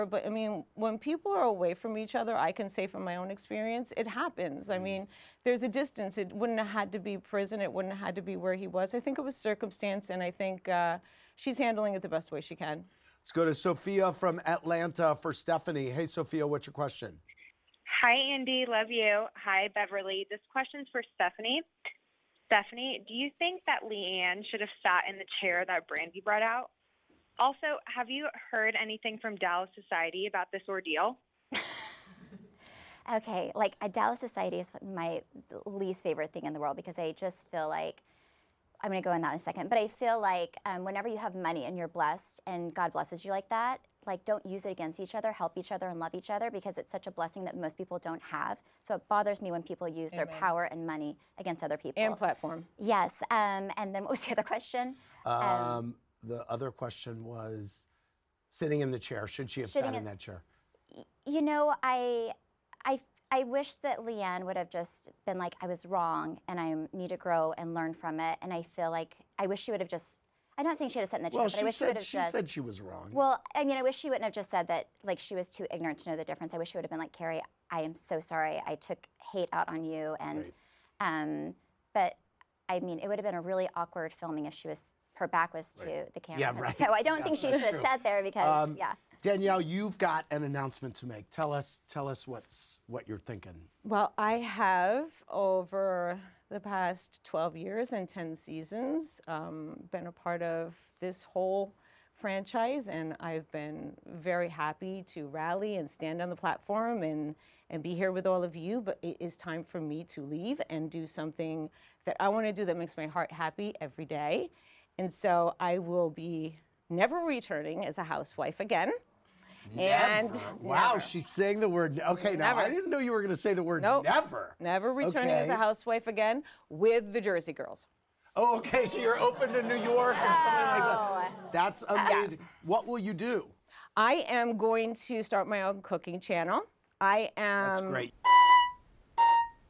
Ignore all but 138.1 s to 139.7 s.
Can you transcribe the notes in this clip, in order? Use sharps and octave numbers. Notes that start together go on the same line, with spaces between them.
B5
A#5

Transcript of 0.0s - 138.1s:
But I mean, when people are away from each other, I can say from my own experience, it happens. I mean, there's a distance. It wouldn't have had to be prison. It wouldn't have had to be where he was. I think it was circumstance, and I think uh, she's handling it the best way she can. Let's go to Sophia from Atlanta for Stephanie. Hey, Sophia, what's your question? Hi, Andy. Love you. Hi, Beverly. This question's for Stephanie. Stephanie, do you think that LeeAnne should have sat in the chair that Brandi brought out? Also, have you heard anything from Dallas Society about this ordeal? Okay, like Dallas Society is my least favorite thing in the world because I just feel like I'm going to go in that in a second. But I feel like um, whenever you have money and you're blessed and God blesses you like that, like don't use it against each other, help each other and love each other because it's such a blessing that most people don't have. So it bothers me when people use their power and money against other people. And platform. Yes. Um, and then what was the other question? Um, the other question was sitting in the chair. Should she have sat in in- that chair? You know, I, I, I wish that LeeAnne would have just been like, I was wrong, and I need to grow and learn from it. And I feel like I wish she would have just. I'm not saying she had to sit in the chair, Well, but I she wish she would said have she just. said she was wrong. Well, I mean, I wish she wouldn't have just said that, like, she was too ignorant to know the difference. I wish she would have been like, Kary, I am so sorry. I took hate out on you. And, um, but I mean, it would have been a really awkward filming if she was, her back was to the camera. Yeah, right. So I don't Yes, think she should have sat there because, Um, yeah. Danielle, you've got an announcement to make. Tell us, tell us what's what you're thinking. Well, I have over the past 12 years and 10 seasons um, been a part of this whole franchise, and I've been very happy to rally and stand on the platform and, and be here with all of you. But it is time for me to leave and do something that I want to do that makes my heart happy every day. And so I will be never returning as a housewife again. And Never. wow, never. she's saying the word. Okay, now Never. I didn't know you were going to say the word Nope. never. Never returning as a housewife again with the Jersey Girls. Oh, okay. So you're open to New York or something like that. Oh. That's amazing. What will you do? I am going to start my own cooking channel. I am. That's great.